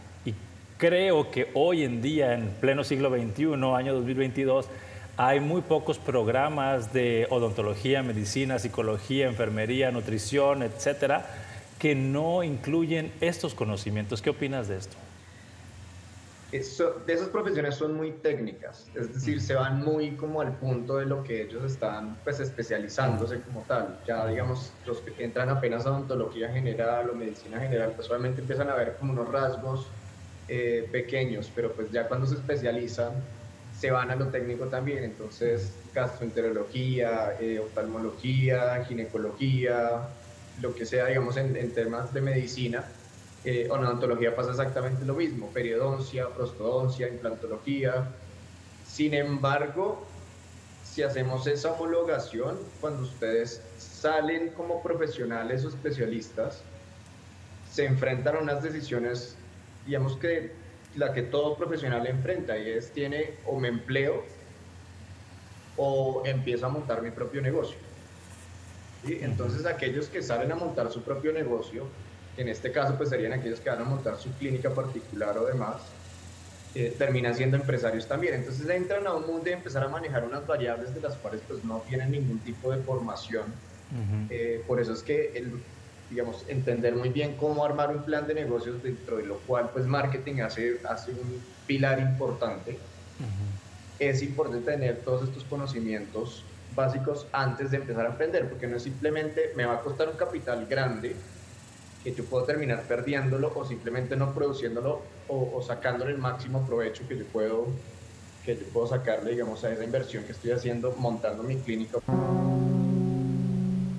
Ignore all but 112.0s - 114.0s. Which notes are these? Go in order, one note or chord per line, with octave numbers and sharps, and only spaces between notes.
C3 F#3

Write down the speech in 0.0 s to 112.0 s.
y creo que hoy en día, en pleno siglo XXI, año 2022, hay muy pocos programas de odontología, medicina, psicología, enfermería, nutrición, etcétera, que no incluyen estos conocimientos. ¿Qué opinas de esto? Eso, de esas profesiones son muy técnicas, es decir, se van muy como al punto de lo que ellos están pues especializándose como tal. Ya digamos, los que entran apenas a odontología general o medicina general, pues obviamente empiezan a ver como unos rasgos eh, pequeños, pero pues ya cuando se especializan se van a lo técnico también, entonces gastroenterología, eh, oftalmología, ginecología, lo que sea, digamos, en, en temas de medicina eh, odontología pasa exactamente lo mismo, periodoncia, prostodoncia, implantología. Sin embargo, si hacemos esa homologación, cuando ustedes salen como profesionales o especialistas, se enfrentan a unas decisiones, digamos que la que todo profesional enfrenta, y es, tiene o me empleo o empiezo a montar mi propio negocio. Entonces aquellos que salen a montar su propio negocio, en este caso pues serían aquellos que van a montar su clínica particular o demás, eh, terminan siendo empresarios también. Entonces entran a un mundo y empezar a manejar unas variables de las cuales pues no tienen ningún tipo de formación. Eh, por eso es que el, digamos, entender muy bien cómo armar un plan de negocios dentro de lo cual pues marketing hace, hace un pilar importante. Es importante tener todos estos conocimientos básicos antes de empezar a emprender, porque no es simplemente me va a costar un capital grande que yo puedo terminar perdiéndolo o simplemente no produciéndolo o, sacándole el máximo provecho que yo puedo que yo puedo sacarle digamos a esa inversión que estoy haciendo montando mi clínica o